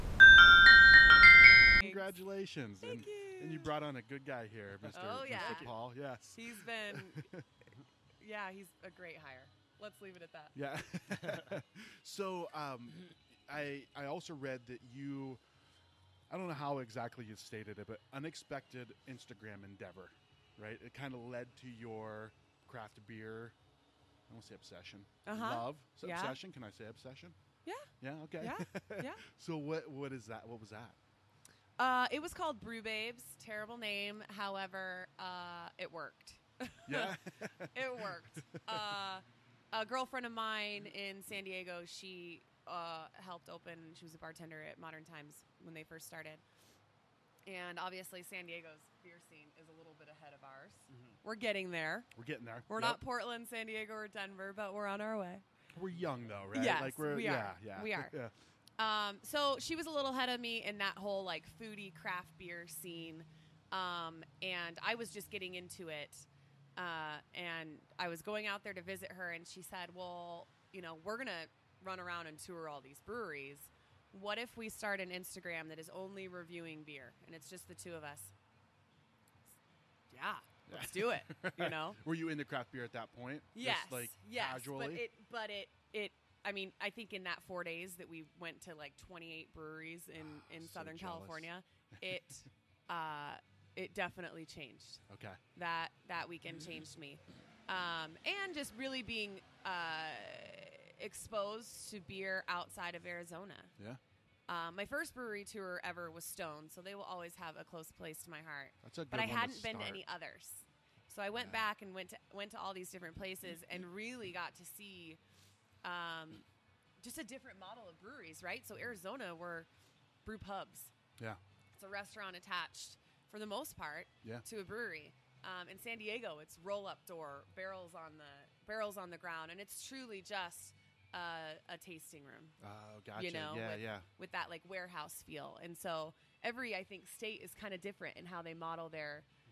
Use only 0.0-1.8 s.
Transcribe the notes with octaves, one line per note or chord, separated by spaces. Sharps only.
G6
F6
A#6
A#6
F6
C7
C#7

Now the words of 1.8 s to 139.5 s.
congratulations. Thank and, you. And you brought on a good guy here, Mr. Oh, yeah. Mr. Paul. Yes. He's been, yeah, he's a great hire. Let's leave it at that. Yeah. so um, I I also read that you I don't know how exactly you stated it, but unexpected Instagram endeavor, right? It kind of led to your craft beer. I won't say obsession. Uh-huh. Love. So Yeah. obsession. Can I say obsession? Yeah, Yeah. Okay. yeah, yeah. so what what is that? What was that? Uh, it was called Brew Babes. Terrible name. However, uh, it worked. Yeah. it worked. Uh, a girlfriend of mine in San Diego, she uh, helped open. She was a bartender at Modern Times when they first started. And obviously, San Diego's beer scene is a little bit ahead of ours. We're getting there. we're getting there. We're Yep. not Portland, San Diego, or Denver, but we're on our way. We're young though, right? Yes, like we're we yeah, yeah. We are. yeah. Um, so she was a little ahead of me in that whole like foodie craft beer scene, um, and I was just getting into it. Uh, and I was going out there to visit her, and she said, "Well, you know, we're gonna run around and tour all these breweries. What if we start an Instagram that is only reviewing beer, and it's just the two of us?" Yeah, let's do it. You know. Were you into craft beer at that point? Yes, Just like yes, casually. but it, but it, it. I mean, I think in that four days that we went to like 28 breweries in in so Southern jealous. California, it, uh, it definitely changed. okay. That that weekend changed me, um, and just really being uh, exposed to beer outside of Arizona. Yeah. Um, my first brewery tour ever was Stone, so they will always have a close place to my heart. That's a but good I one to hadn't been to any others, so I went Yeah. back and went to went to all these different places and really got to see um, just a different model of breweries. Right, so Arizona were brew pubs. Yeah. It's a restaurant attached, for the most part, Yeah. to a brewery. Um, in San Diego, it's roll up door, barrels on the barrels on the ground, and it's truly just uh, a tasting room Oh, gotcha. you know, yeah, with, yeah. with that like warehouse feel. And so every I think state is kind of different in how they model their